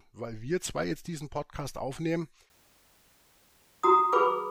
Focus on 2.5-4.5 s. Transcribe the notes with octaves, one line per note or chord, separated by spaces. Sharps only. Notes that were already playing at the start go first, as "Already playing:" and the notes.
F#4 A#5 D#6
G#4 B4 B5 D6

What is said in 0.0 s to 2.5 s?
weil wir zwei jetzt diesen Podcast aufnehmen,